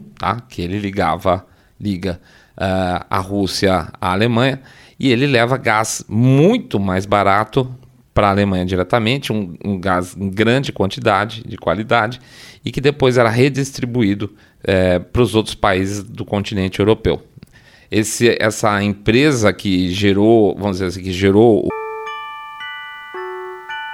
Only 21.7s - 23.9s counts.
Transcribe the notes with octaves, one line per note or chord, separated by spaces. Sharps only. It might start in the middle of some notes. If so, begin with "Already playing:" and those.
Already playing: A4 A5 D6 A6 D7
D6 A6 D7 F#7
F#6 B6 F#7
F#4 A5 E6 A6
A5 F#6 A6 D7 F#7